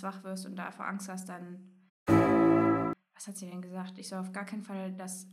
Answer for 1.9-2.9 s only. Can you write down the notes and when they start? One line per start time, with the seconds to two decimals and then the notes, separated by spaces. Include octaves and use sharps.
2.08 A1 E4